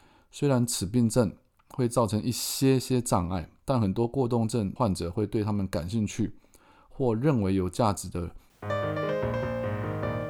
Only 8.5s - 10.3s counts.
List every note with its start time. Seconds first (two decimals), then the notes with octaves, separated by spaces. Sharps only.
8.62 G#2
8.70 D5
8.83 D#3
8.96 D5
9.03 G#3
9.09 C5
9.23 A#1
9.34 C5
9.43 A#1
9.63 G#2
9.83 D#3
10.03 A#1 D5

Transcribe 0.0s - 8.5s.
虽然此病症会造成一些些障碍，但很多过动症患者会对他们感兴趣或认为有价值的